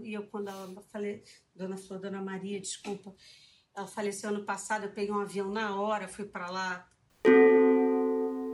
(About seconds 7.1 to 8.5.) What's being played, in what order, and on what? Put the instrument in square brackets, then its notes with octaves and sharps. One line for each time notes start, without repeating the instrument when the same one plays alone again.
[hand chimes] C4 F#4 A4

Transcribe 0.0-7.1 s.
E eu, quando ela falei, Dona Flor, Dona Maria, desculpa, ela faleceu ano passado. Eu peguei um avião na hora, fui para lá,